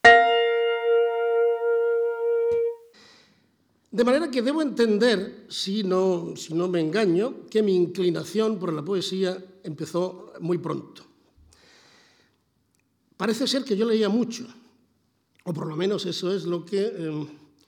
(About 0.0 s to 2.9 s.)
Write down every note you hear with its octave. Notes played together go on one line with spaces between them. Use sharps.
A#4 F5 A#6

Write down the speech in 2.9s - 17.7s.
De manera que debo entender, si no, si no me engaño, que mi inclinación por la poesía empezó muy pronto. Parece ser que yo leía mucho, o por lo menos eso es lo que em,